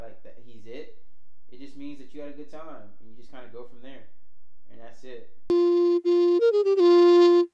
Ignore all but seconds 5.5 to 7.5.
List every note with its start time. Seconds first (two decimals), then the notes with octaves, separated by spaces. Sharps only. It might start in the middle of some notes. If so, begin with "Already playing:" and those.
Already playing: F4
6.05 F4
6.40 A#4
6.52 G#4
6.64 G4
6.76 G4
6.80 F4